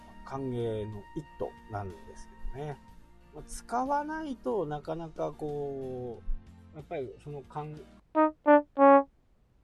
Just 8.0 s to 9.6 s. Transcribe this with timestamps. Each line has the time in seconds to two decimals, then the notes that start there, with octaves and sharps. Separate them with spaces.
8.17 D#4
8.47 D4
8.79 C#4